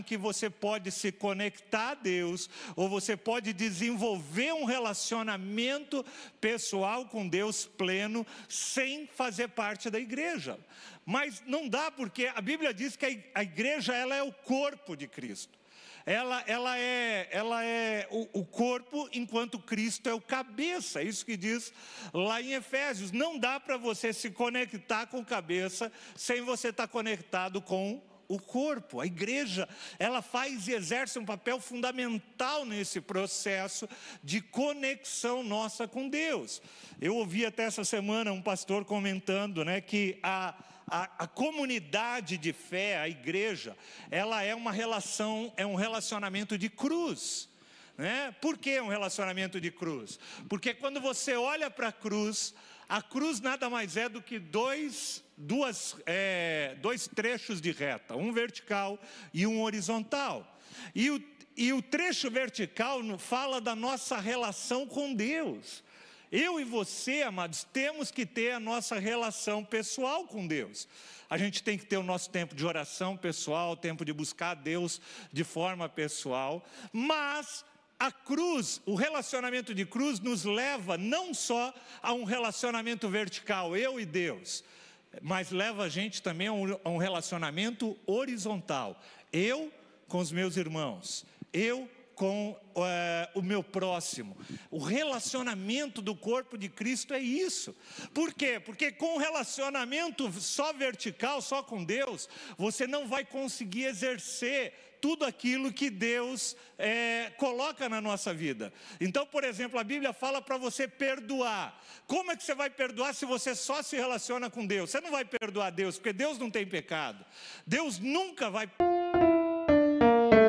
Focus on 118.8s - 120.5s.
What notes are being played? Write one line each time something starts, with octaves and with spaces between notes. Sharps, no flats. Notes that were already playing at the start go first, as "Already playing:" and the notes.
Already playing: F4
F4
E4
D4
A#3
A3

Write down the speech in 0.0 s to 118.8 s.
que você pode se conectar a Deus, ou você pode desenvolver um relacionamento pessoal com Deus pleno, sem fazer parte da igreja. Mas não dá, porque a Bíblia diz que a igreja ela é o corpo de Cristo ela, ela é, ela é o, o, corpo, enquanto Cristo é o cabeça. É isso que diz lá em Efésios. Não dá para você se conectar com cabeça sem você estar tá conectado com o corpo, a igreja, ela faz e exerce um papel fundamental nesse processo de conexão nossa com Deus. Eu ouvi até essa semana um pastor comentando né, que a, a, a comunidade de fé, a igreja, ela é uma relação, é um relacionamento de cruz. Né? Por que um relacionamento de cruz? Porque quando você olha para a cruz, a cruz nada mais é do que dois, duas, é, dois trechos de reta, um vertical e um horizontal. E o, e o trecho vertical fala da nossa relação com Deus. Eu e você, amados, temos que ter a nossa relação pessoal com Deus. A gente tem que ter o nosso tempo de oração pessoal, tempo de buscar Deus de forma pessoal, mas a cruz, o relacionamento de cruz nos leva não só a um relacionamento vertical, eu e Deus, mas leva a gente também a um, relacionamento horizontal. Eu com os meus irmãos, eu com é, o meu próximo. O relacionamento do corpo de Cristo é isso. Por quê? Porque com o relacionamento só vertical, só com Deus, você não vai conseguir exercer tudo aquilo que Deus é, coloca na nossa vida. Então, por exemplo, a Bíblia fala para você perdoar. Como é que você vai perdoar se você só se relaciona com Deus? Você não vai perdoar Deus, porque Deus não tem pecado. Deus nunca vai